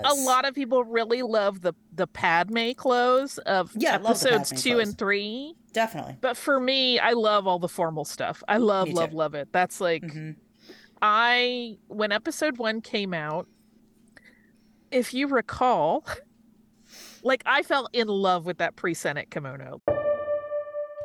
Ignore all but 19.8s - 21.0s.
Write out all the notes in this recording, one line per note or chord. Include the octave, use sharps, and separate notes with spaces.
D5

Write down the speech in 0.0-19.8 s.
a lot of people really love the the Padme clothes of Yeah, I love the episodes two clothes. and three. definitely. But for me, I love all the formal stuff. I love, love, love it. That's like Mhm. I when episode one came out, if you recall, like I fell in love with that pre-Senate kimono.